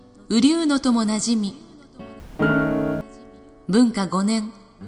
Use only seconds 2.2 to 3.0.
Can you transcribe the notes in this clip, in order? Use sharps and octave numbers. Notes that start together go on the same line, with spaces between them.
D#3 A3 C#4 F6 F#6